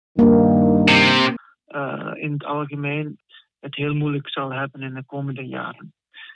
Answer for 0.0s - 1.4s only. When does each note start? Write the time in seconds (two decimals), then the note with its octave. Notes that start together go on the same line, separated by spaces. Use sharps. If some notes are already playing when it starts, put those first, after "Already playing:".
0.19 G2 D#3 A#3
0.88 C3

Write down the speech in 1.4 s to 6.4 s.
uh, in het algemeen het heel moeilijk zal hebben in de komende jaren.